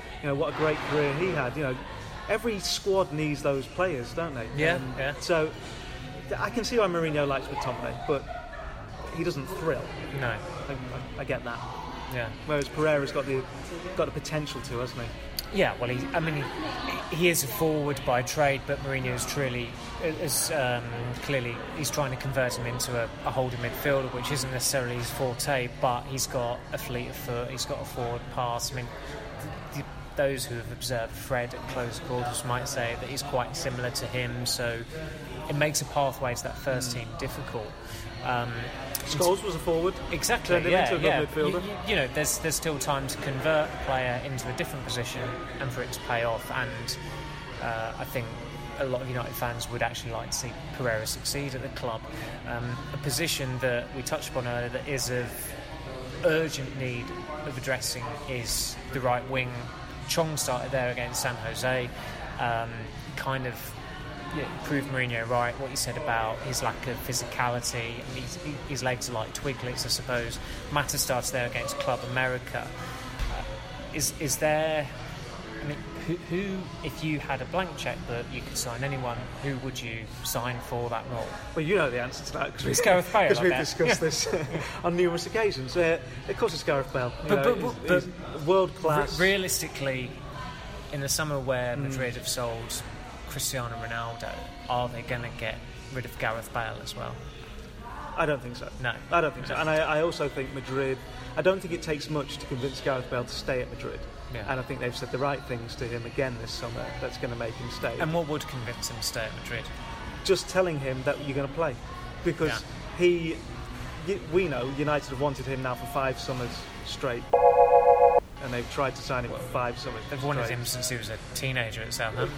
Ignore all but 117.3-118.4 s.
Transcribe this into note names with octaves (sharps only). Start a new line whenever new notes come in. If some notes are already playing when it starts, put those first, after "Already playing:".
B4 C#5 F5 G#5